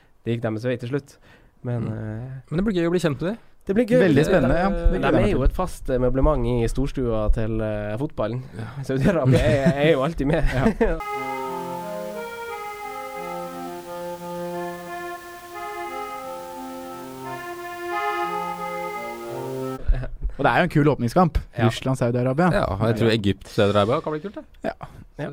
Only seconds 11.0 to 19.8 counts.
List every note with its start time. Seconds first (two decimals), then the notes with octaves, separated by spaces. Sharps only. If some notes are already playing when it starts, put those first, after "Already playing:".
Already playing: G#4
11.13 C3
11.47 F3
11.80 G#3
12.15 A#4
12.48 G#4
12.82 C4
13.16 F3
13.50 F3
13.84 F3
14.18 F3
14.52 F4
14.85 F4
15.20 F4
15.54 G#4
15.88 C4
16.21 F3
16.56 C4
16.90 C3
17.24 F4
17.57 F4
17.91 G#4
18.25 F3
18.58 G#4
18.93 A#2
19.26 C3
19.60 C4